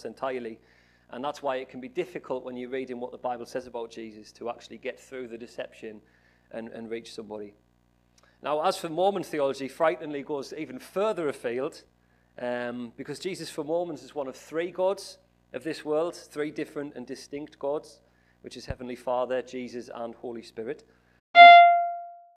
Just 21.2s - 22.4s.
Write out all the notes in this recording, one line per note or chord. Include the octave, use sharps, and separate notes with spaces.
F5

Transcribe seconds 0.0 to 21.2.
entirely. And that's why it can be difficult when you're reading what the Bible says about Jesus to actually get through the deception and, and reach somebody. Now, as for Mormon theology, frighteningly goes even further afield um, because Jesus for Mormons is one of three gods of this world, three different and distinct gods, which is Heavenly Father, Jesus, and Holy Spirit.